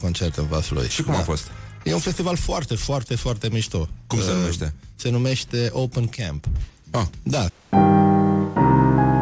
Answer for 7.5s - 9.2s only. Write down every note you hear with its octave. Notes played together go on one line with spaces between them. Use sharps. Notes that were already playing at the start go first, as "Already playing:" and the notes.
G2 D#3 G5
C2 C3 D#3 A#5
G#5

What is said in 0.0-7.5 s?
concert în Vaslui. Și cum a fost? E un festival foarte, foarte, foarte mișto. Cum se Uh, numește? Se numește Open Camp. Ah. Da,